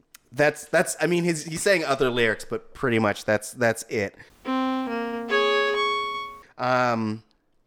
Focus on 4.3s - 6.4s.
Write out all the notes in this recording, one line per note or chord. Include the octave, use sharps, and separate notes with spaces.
C4
A#3
G#4 C#5
C#6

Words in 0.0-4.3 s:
that's that's I mean he's he's saying other lyrics, but pretty much that's that's it.